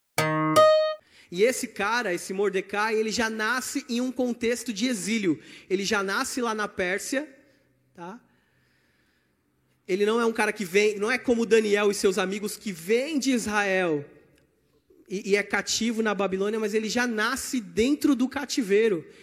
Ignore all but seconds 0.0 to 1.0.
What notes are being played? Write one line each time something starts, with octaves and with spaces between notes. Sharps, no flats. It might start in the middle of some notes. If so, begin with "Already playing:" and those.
D#3
D#5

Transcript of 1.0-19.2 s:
E esse cara, esse Mordecai, ele já nasce em um contexto de exílio. Ele já nasce lá na Pérsia, tá? Ele não é um cara que vem, não é como Daniel e seus amigos que vêm de Israel e, e é cativo na Babilônia, mas ele já nasce dentro do cativeiro.